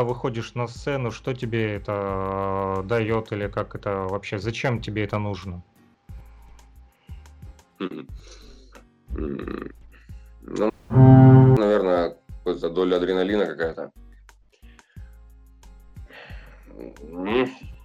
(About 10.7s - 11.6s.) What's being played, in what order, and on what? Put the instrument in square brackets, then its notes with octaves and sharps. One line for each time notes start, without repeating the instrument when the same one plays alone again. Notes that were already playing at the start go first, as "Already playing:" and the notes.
[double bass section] A1 C3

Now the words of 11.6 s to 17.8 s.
наверное, какая-то доля адреналина какая-то. М,